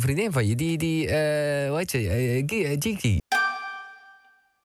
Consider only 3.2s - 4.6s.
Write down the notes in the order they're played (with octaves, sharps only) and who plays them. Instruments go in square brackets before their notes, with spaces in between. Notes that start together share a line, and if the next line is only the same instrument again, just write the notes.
[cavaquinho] G5 D6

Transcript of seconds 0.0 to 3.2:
vriendin van je. Die, die eh, hoe heet ze? Eh, Gi- eh, Gigi.